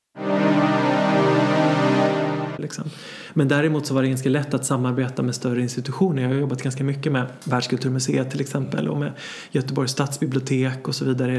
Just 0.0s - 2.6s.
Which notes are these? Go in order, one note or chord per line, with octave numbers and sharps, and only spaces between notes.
C3 D#3 G3 D4 D#4